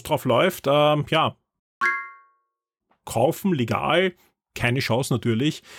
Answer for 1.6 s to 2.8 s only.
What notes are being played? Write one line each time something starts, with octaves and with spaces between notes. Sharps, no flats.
C#6 F6 G6 G#6 A#6 C7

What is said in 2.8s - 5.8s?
kaufen, legal, keine Chance natürlich,